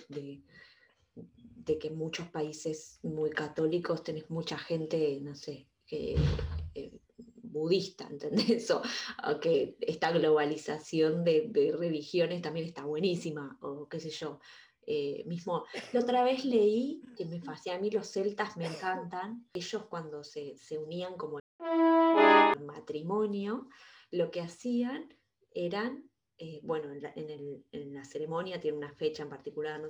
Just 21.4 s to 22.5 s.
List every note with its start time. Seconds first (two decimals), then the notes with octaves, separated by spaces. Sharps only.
21.62 E4
22.14 G#3 D4 D#4 G4 G#4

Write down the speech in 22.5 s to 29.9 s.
en matrimonio, lo que hacían eran, eh, bueno, en la, ceremonia tiene una fecha en particular, no